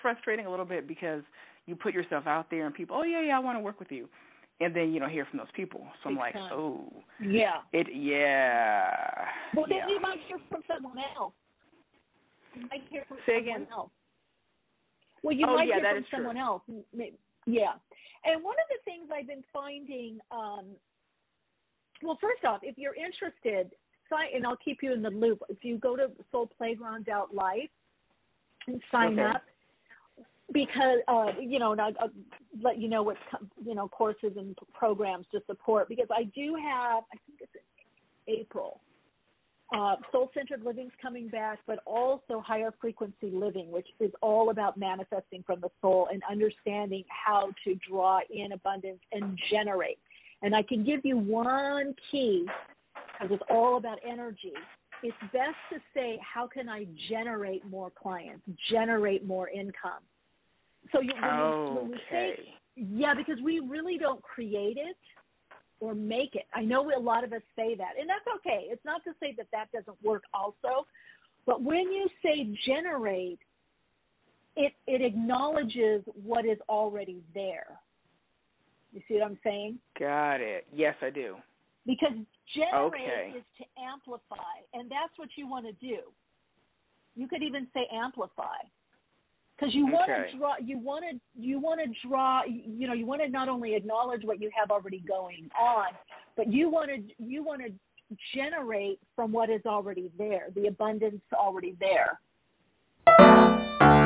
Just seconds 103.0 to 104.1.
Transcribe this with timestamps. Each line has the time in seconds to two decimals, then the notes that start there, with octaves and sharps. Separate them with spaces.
103.07 E5
103.19 B1 B2 A3 D5
103.80 D2 D3 A3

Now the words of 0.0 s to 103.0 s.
frustrating a little bit because you put yourself out there and people, oh yeah, yeah, I want to work with you, and then you don't hear from those people. So I'm like, oh, yeah, it, yeah. Well, yeah. then you might hear from someone else. You might hear from Say someone again? else. Well, you oh, might yeah, hear from someone true. else. Yeah. And one of the things I've been finding, um, well, first off, if you're interested, sign, and I'll keep you in the loop. If you go to Soul Playground dot Life and sign Okay. up, because uh, you know, and I'll, I'll let you know what you know courses and programs to support. Because I do have, I think it's April. Uh, soul-centered living's coming back, but also higher frequency living, which is all about manifesting from the soul and understanding how to draw in abundance and generate. And I can give you one key because it's all about energy. It's best to say, how can I generate more clients, generate more income? So you, when, we, when we say, yeah, because we really don't create it or make it. I know a lot of us say that, and that's okay. It's not to say that that doesn't work also, but when you say generate, it it acknowledges what is already there. You see what I'm saying? Got it. Yes, I do. Because generate Okay. is to amplify, and that's what you want to do. You could even say amplify, because you want Okay. to draw. You want to you want to draw. You know, you want to not only acknowledge what you have already going on, but you want to you want to generate from what is already there, the abundance already there.